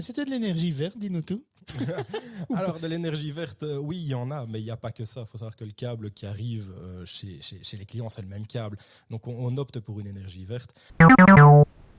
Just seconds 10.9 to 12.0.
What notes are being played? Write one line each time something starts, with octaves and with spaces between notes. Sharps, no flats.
E3
C4
F#3
G3
D3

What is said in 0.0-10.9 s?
Et C'était de l'énergie verte, dis-nous tout. Alors, de l'énergie verte, euh, oui, il y en a, mais il n'y a pas que ça. Il faut savoir que le câble qui arrive euh, chez, chez, chez les clients, c'est le même câble. Donc, on, on opte pour une énergie verte.